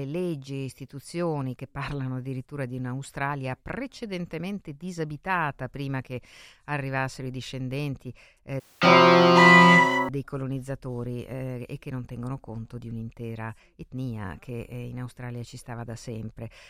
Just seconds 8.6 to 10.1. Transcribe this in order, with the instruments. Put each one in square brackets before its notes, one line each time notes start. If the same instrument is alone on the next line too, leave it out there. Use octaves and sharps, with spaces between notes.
[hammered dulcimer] C3 F#3 E4 [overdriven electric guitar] F3
[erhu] B5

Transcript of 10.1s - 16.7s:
dei colonizzatori eh, e che non tengono conto di un'intera etnia che eh, in Australia ci stava da sempre.